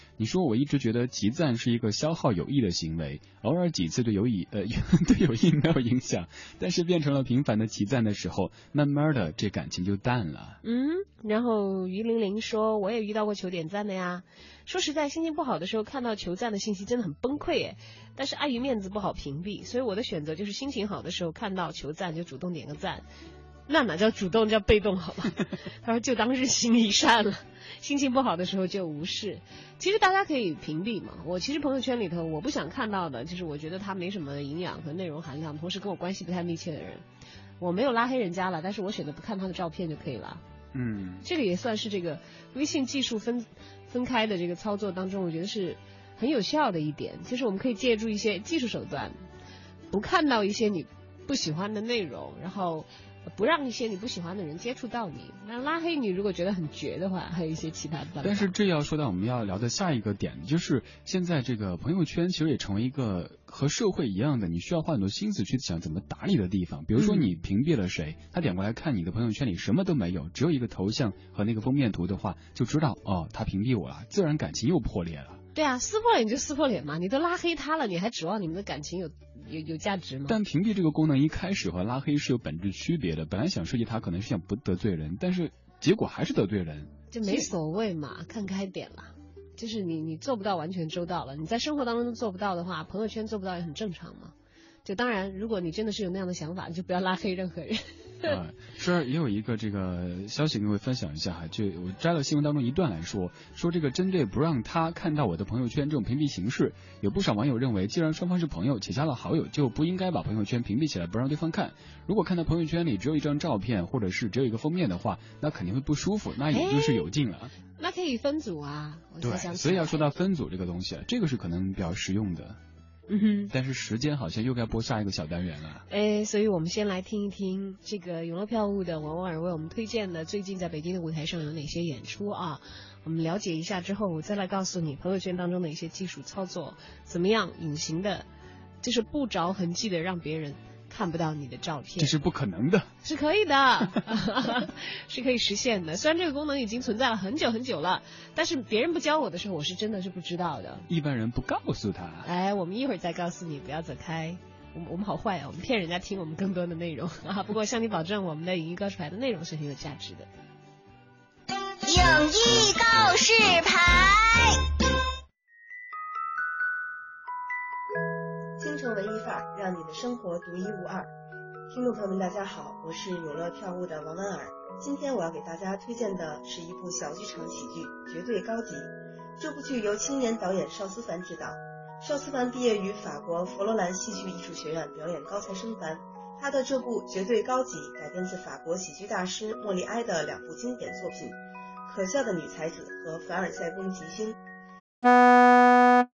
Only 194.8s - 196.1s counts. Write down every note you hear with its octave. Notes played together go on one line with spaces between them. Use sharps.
B3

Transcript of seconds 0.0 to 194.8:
你说我一直觉得集赞是一个消耗友谊的行为，偶尔几次对友谊呃对友谊没有影响，但是变成了频繁的集赞的时候，慢慢的这感情就淡了。嗯，然后于玲玲说，我也遇到过求点赞的呀。说实在，心情不好的时候看到求赞的信息真的很崩溃诶，但是碍于面子不好屏蔽，所以我的选择就是心情好的时候看到求赞就主动点个赞。那哪叫主动，叫被动好吧？他说就当日行一善了。心情不好的时候就无视。其实大家可以屏蔽嘛。我其实朋友圈里头我不想看到的，就是我觉得他没什么营养和内容含量，同时跟我关系不太密切的人，我没有拉黑人家了，但是我选择不看他的照片就可以了。嗯，这个也算是这个微信技术分分开的这个操作当中，我觉得是很有效的一点，就是我们可以借助一些技术手段，不看到一些你不喜欢的内容，然后不让一些你不喜欢的人接触到你。那拉黑你如果觉得很绝的话，还有一些其他的办法。但是这要说到我们要聊的下一个点，就是现在这个朋友圈其实也成为一个和社会一样的，你需要花很多心思去想怎么打理的地方。比如说你屏蔽了谁，他点过来看你的朋友圈里什么都没有，只有一个头像和那个封面图的话，就知道哦，他屏蔽我了，自然感情又破裂了。对啊，撕破脸就撕破脸嘛，你都拉黑他了，你还指望你们的感情有有有价值吗？但屏蔽这个功能一开始和拉黑是有本质区别的，本来想设计它可能是想不得罪人，但是结果还是得罪人。就没所谓嘛，看开点啦。就是你你做不到完全周到了，你在生活当中都做不到的话，朋友圈做不到也很正常嘛。就当然，如果你真的是有那样的想法，你就不要拉黑任何人。啊，这也有一个这个消息跟各位分享一下哈，就我摘了新闻当中一段来说，说这个针对不让他看到我的朋友圈这种屏蔽形式，有不少网友认为，既然双方是朋友且加了好友，就不应该把朋友圈屏蔽起来不让对方看。如果看到朋友圈里只有一张照片或者是只有一个封面的话，那肯定会不舒服，那也就是有劲了。那可以分组啊，对，所以要说到分组这个东西，这个是可能比较实用的。嗯哼，但是时间好像又该播下一个小单元了。哎，所以我们先来听一听这个永乐票务的王婉儿为我们推荐的最近在北京的舞台上有哪些演出啊？我们了解一下之后，我再来告诉你朋友圈当中的一些技术操作怎么样隐形的，就是不着痕迹的让别人看不到你的照片。这是不可能的，是可以的，是可以实现的。虽然这个功能已经存在了很久很久了，但是别人不教我的时候，我是真的是不知道的。一般人不告诉他。哎，我们一会儿再告诉你，不要走开。我们我们好坏啊，我们骗人家听我们更多的内容 啊。不过向你保证，我们的影艺告示牌的内容是很有价值的。影艺告示牌。京城文艺范儿，让你的生活独一无二。听众朋友们，大家好，我是永乐票务的王婉尔。今天我要给大家推荐的是一部小剧场喜剧《绝对高级》。这部剧由青年导演邵思凡执导。邵思凡毕业于法国佛罗兰戏剧艺术学院，表演高材生班。他的这部《绝对高级》改编自法国喜剧大师莫里埃的两部经典作品《可笑的女才子》和《凡尔赛宫吉星》。